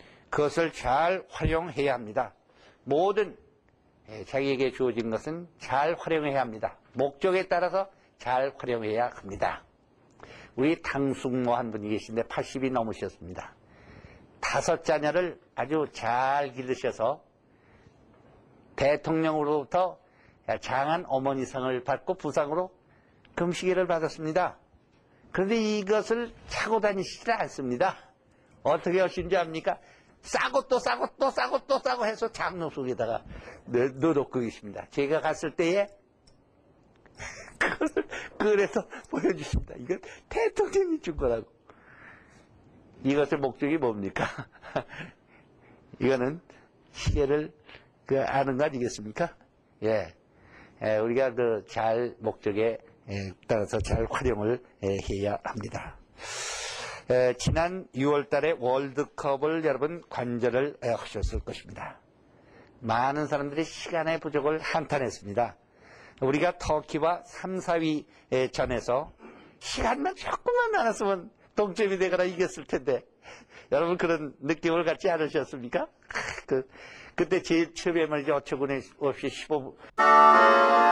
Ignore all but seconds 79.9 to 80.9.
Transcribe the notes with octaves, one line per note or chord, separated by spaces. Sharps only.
A3 D4 F#4 A4
A#3 C#4 F4 G#4
A#3 D4 F4